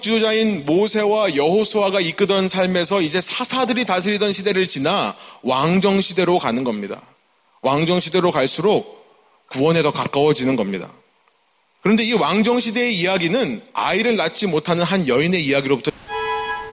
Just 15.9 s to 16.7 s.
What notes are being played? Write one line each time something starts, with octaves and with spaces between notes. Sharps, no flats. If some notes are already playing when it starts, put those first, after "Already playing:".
A4 G#5 B5